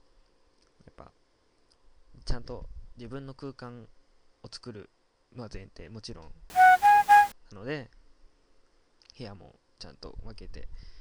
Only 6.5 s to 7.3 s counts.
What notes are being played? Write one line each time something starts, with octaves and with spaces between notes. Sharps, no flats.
F#5
G#5
G#5